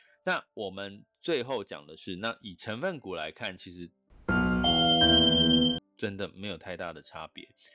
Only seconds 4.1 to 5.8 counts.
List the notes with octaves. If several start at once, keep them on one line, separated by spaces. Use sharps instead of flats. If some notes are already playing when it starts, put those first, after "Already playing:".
B1 F6
E2 F5 G7
D#2 E4 G6
B3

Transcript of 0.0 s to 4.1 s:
那我们最后讲的是，那以成分股来看，其实